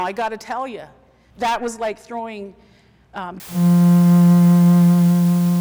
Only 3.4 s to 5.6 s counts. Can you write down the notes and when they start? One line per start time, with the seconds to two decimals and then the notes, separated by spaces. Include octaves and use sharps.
3.53 F3